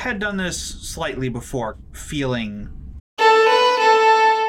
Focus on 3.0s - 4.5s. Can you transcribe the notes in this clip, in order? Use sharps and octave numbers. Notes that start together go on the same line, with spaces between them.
A4
B4
A4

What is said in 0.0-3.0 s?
had done this slightly before, feeling